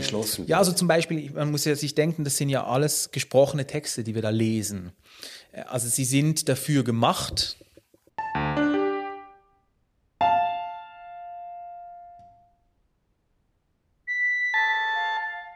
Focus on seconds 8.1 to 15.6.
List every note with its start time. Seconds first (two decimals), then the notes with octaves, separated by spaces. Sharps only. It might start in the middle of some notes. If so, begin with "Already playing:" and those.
8.18 A5
8.35 D2
8.57 D4
8.74 G4
10.21 F5 A5
14.08 B6
14.54 A5
14.95 F5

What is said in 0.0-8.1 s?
geschlossen wird. Ja, also zum Beispiel, man muss ja sich denken, das sind ja alles gesprochene Texte, die wir da lesen. Also sie sind dafür gemacht,